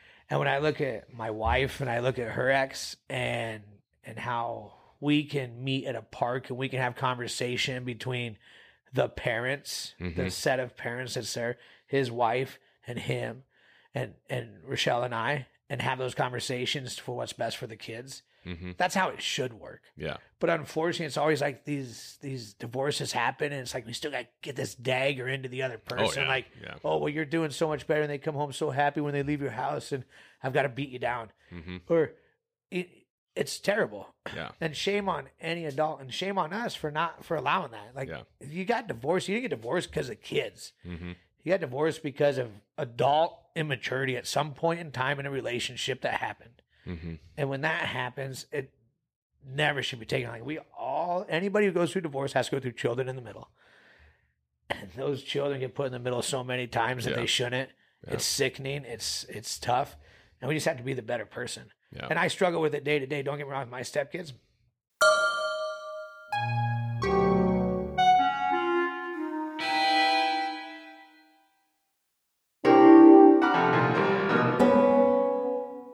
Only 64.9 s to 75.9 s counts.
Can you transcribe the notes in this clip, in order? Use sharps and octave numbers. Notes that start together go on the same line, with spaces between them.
D#5 D6 F6
A#2 G#5
D2 B2 F#3 G4 C#6
F#5
C#4
F4
D#4
E4 B4 G5 G#5
C4 D4 E4 G4 A#4 C#5
F#5 A#5 B5 D6 F6
C3 F3 A4
A#2 D#3 F3
G#1 G3 A#4 C5
B2 D#3 F3 A#3
B3 C#4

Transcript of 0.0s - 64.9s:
And when I look at my wife and I look at her ex and and how we can meet at a park and we can have conversation between the parents, the Mhm. set of parents that's there, his wife and him and and Rochelle and I, and have those conversations for what's best for the kids. hmm That's how it should work. yeah, But unfortunately, it's always like these these divorces happen, and it's like we still got to get this dagger into the other person. yeah, Like, yeah. oh well, you're doing so much better, and they come home so happy when they leave your house, and I've got to beat you down, hmm or it, it's terrible. yeah, And shame on any adult, and shame on us for not for allowing that. Like, Yeah. if you got divorced, you didn't get divorced because of kids. hmm You got divorced because of adult immaturity at some point in time in a relationship that happened. hmm And when that happens, it never should be taken. Like we all, anybody who goes through divorce has to go through children in the middle. And those children get put in the middle so many times that Yeah. they shouldn't. Yeah. It's sickening. It's it's tough, and we just have to be the better person. Yeah. And I struggle with it day to day. Don't get me wrong, with my stepkids,